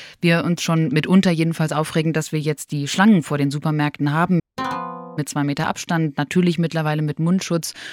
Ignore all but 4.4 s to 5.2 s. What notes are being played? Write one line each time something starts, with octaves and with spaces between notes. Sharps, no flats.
C4
B3
F3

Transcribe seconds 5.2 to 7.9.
mit zwei Meter Abstand, natürlich mittlerweile mit Mundschutz